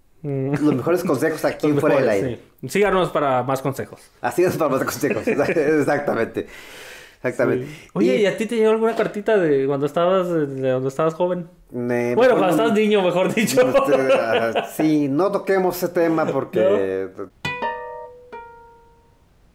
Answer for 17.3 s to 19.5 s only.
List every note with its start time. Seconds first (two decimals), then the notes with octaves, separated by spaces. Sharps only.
17.45 B4
17.62 D5 D#5 A#5
18.32 A#4